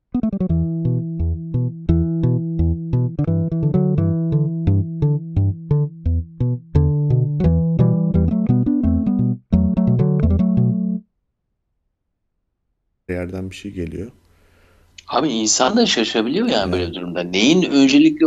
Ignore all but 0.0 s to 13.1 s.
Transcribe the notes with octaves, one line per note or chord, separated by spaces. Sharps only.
B3
A3
G3
F#3
E2 E3
B2
E2
B2
E2 E3
B2
E2
B2
D3
G2 E3
E3
D3
D3 F#3
G2 E3
D3
G2
D3
G2
D3
E2
B2
E2 D3
B2
F#3
E2 E3
B2 E3 G3
E2 E3 G3
B3
F#3 A3
B2 G3 B3
B3 D4
E2 A3 C4
G3 B3
B2
E2 F#3 A3
F#3 A3
B2
D3 F#3
E2 A3
G3
F#3 A3
B2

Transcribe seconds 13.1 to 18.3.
yerden bir şey geliyor. Abi insan da şaşabiliyor yani, yani. böyle durumda. Neyin öncelikli